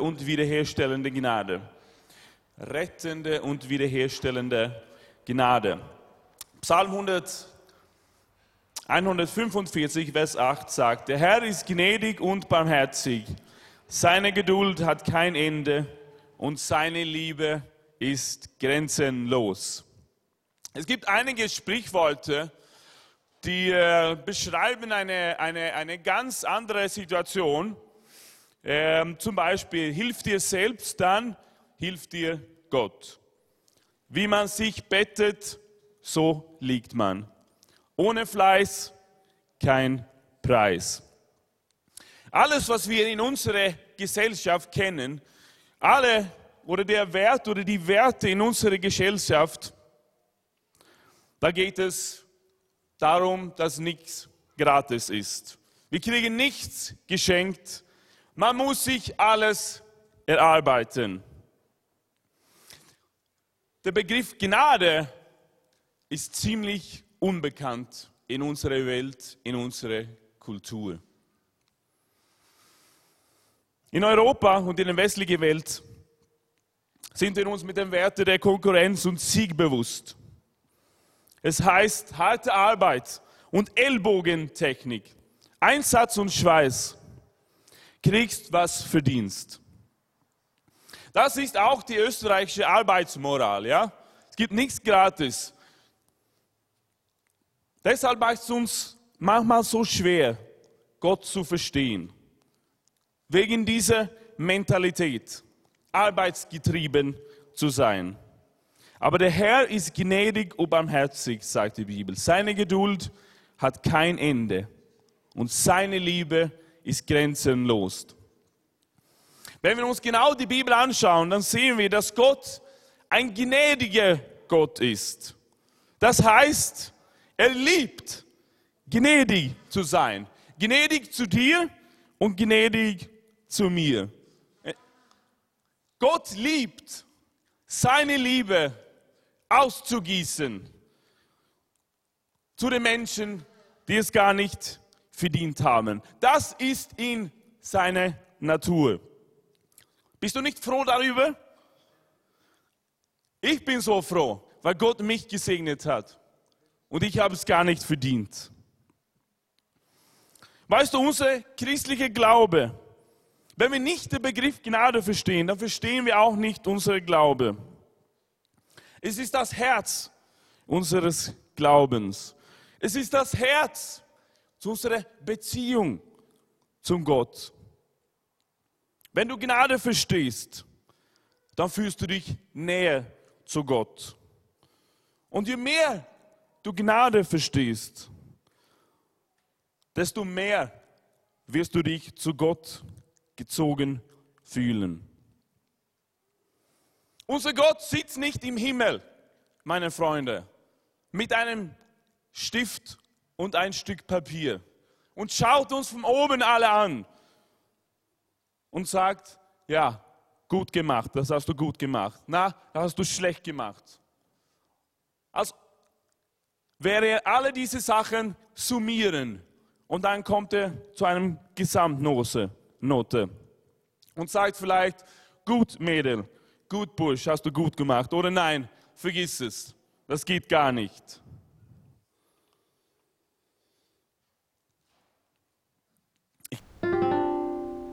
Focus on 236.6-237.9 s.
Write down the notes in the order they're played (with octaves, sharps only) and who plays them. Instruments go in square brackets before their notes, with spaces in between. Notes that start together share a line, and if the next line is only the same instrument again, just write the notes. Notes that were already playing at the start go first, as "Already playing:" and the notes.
[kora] F4
G4
C4
D4